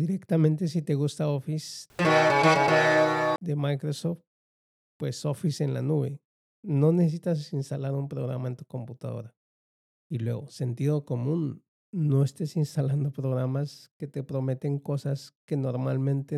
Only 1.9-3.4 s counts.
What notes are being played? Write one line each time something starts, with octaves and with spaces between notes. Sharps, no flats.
F3
B2 D#3
C#3
D#3
C#3
B2 D#3